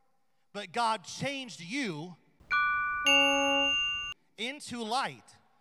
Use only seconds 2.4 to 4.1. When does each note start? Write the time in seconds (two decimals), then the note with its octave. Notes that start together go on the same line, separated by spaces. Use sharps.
2.51 D6 F#6 D7
3.07 C#4 C#7 E7 F7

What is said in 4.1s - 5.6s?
into light.